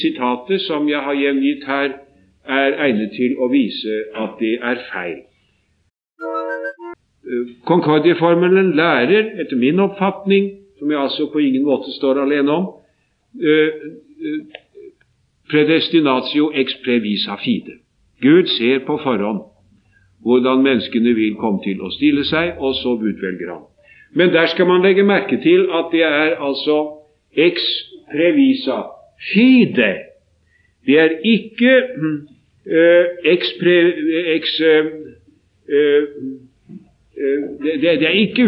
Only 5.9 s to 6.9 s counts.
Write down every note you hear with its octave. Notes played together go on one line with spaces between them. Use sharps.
E4 A#4 C#5 F6
E6
G6
G6
F4 A#5